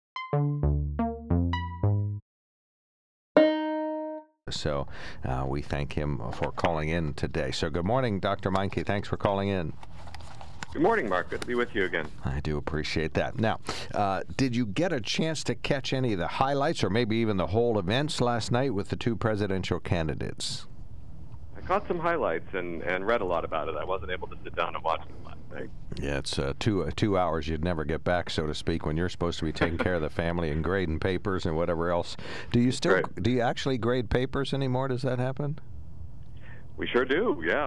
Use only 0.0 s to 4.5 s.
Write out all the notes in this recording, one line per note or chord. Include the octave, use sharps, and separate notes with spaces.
C6
D3
D2
A#3
F2
B5
G#2
D#4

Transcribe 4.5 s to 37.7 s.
So uh, we thank him for calling in today. So good morning, Dr. Meinke. Thanks for calling in. Good morning, Mark. Good to be with you again. I do appreciate that. Now, uh, did you get a chance to catch any of the highlights or maybe even the whole events last night with the two presidential candidates? I caught some highlights and, and read a lot about it. I wasn't able to sit down and watch them last night. Yeah, it's uh, two uh, two hours you'd never get back, so to speak, when you're supposed to be taking care of the family and grading papers and whatever else. Do you still Right. do you actually grade papers anymore? Does that happen? We sure do, yeah.